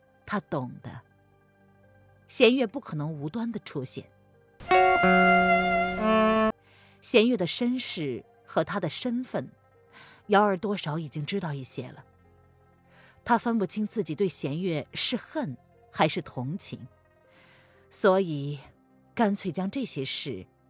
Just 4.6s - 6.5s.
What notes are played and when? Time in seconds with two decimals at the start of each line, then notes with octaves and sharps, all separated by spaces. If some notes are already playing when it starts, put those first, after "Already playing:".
4.71 F#4 C#5 F5
5.03 F#3
6.02 A3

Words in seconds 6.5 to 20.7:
弦月的身世和他的身份，瑶儿多少已经知道一些了。他分不清自己对弦月是恨还是同情，所以干脆将这些事